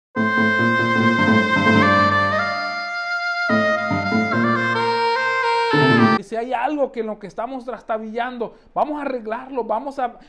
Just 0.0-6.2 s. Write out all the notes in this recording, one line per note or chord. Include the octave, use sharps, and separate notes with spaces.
A2 C5
A2
A#2
A#2
A2
A#2
G2
A2
G2
A2
G2
D5
D5
D#5
F5
A2 D#5
F5
G2
F5
A2
A#2 C5
D5
C5
A#4
C5
A#4
D3 A4
C3
A#2
A2 G4